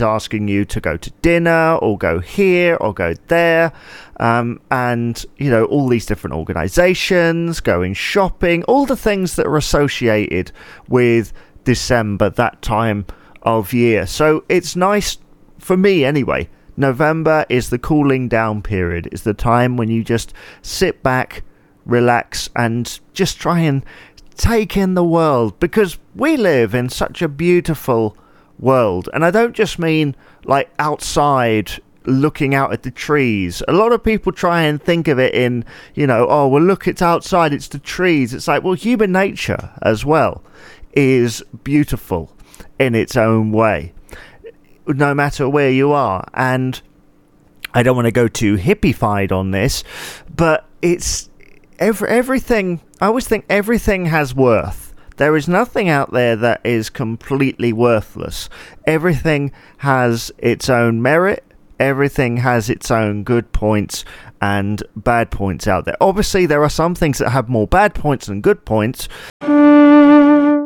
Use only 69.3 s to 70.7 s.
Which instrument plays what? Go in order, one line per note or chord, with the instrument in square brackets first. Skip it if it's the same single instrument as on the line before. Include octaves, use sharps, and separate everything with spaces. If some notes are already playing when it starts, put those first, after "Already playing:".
[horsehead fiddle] D4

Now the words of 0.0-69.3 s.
asking you to go to dinner or go here or go there. Um, and, you know, all these different organizations, going shopping, all the things that are associated with December, that time of year. So it's nice for me anyway November is the cooling down period. It's the time when you just sit back, relax, and just try and take in the world because we live in such a beautiful world. And I don't just mean like outside looking out at the trees. A lot of people try and think of it in, you know, oh, well, look, it's outside, it's the trees. It's like, well, human nature as well is beautiful in its own way no matter where you are. And I don't want to go too hippified on this, but it's every, everything. I always think everything has worth. There is nothing out there that is completely worthless. Everything has its own merit. Everything has its own good points and bad points out there. Obviously, there are some things that have more bad points than good points,